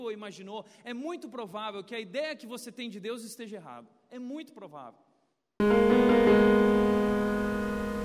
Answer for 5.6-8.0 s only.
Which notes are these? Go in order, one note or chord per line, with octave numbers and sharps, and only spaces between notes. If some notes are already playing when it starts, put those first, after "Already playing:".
Already playing: G#3
A#3
B3
A#3
G#3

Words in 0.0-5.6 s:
ou imaginou, é muito provável que a ideia que você tem de Deus esteja errada. É muito provável.